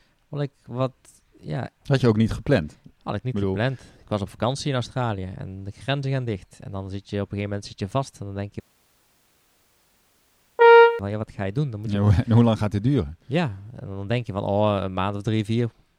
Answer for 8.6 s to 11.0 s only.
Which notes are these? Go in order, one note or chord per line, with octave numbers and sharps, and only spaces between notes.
A#4